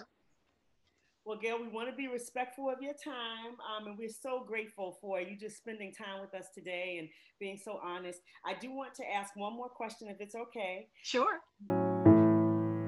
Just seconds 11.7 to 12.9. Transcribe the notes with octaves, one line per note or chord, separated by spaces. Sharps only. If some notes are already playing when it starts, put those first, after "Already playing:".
Already playing: A2 F#3 C#4
A2 E3 A3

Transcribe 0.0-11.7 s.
Yep. Well, Gail, we want to be respectful of your time, um, and we're so grateful for you just spending time with us today and being so honest. I do want to ask one more question, if it's okay. Sure